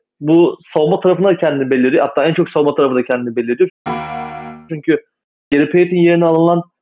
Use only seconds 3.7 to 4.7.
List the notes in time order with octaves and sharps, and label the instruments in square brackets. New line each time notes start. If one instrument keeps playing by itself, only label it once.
[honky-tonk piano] D#2 A#3 F#4 B5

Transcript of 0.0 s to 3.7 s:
bu savunma tarafında kendini belli ediyor. Hatta en çok savunma tarafında kendini belli ediyor.